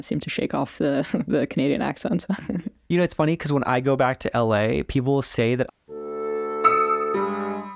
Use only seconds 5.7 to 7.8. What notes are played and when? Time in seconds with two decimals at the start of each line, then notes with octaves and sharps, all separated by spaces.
5.89 D2 A4
6.64 D#6 E6 C#7
7.14 G2 G3 G#3